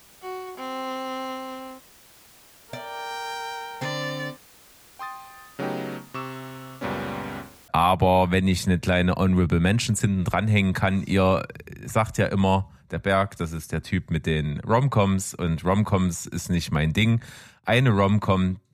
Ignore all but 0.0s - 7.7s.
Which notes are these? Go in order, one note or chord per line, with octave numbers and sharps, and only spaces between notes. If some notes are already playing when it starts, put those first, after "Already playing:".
F#4
C4
A#4 D5 G5
D3 C4 D5
G5 C6 D#6 A6
C#3 F#3 A3 B3 D#4 G4
C3 C#6 D6 E6 E7
C#2 F#2 A#2 G3 B3 C#4